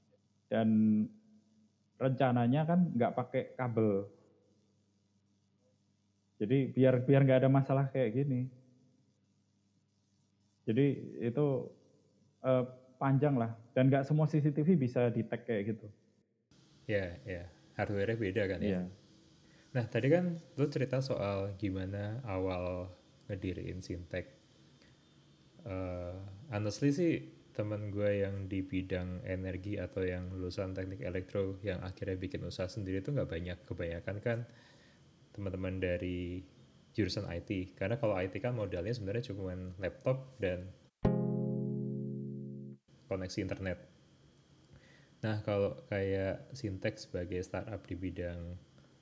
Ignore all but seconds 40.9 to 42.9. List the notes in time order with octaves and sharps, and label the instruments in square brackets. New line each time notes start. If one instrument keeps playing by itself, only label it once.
[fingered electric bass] C3 F3 G#3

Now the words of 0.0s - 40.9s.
Dan rencananya kan nggak pakai kabel. Jadi biar biar nggak ada masalah kayak gini. Jadi itu uh, panjang lah dan nggak semua CCTV bisa di tag kayak gitu. Ya ya hardware beda kan ya. Yeah. Nah tadi kan lu cerita soal gimana awal ngediriin Sintek. Uh, honestly sih teman gue yang di bidang energi atau yang lulusan teknik elektro yang akhirnya bikin usaha sendiri itu nggak banyak. Kebanyakan kan teman-teman dari jurusan IT karena kalau IT kan modalnya sebenarnya cuma laptop dan